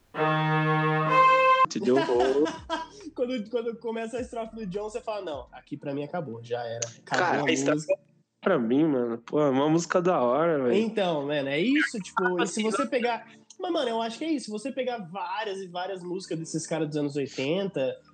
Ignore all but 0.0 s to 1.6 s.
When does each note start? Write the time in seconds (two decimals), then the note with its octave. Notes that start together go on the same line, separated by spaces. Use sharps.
0.17 D#3
1.09 C5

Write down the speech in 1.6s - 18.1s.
entendeu? quando, quando começa a estrofe do John, você fala, não, aqui pra mim acabou, já era. Acabou Cara, a música. Pra mim, mano, pô, é uma música da hora, velho. Então, mano, é isso, tipo, se você pegar. Mas, mano, eu acho que é isso. Se você pegar várias e várias músicas desses caras dos anos 80,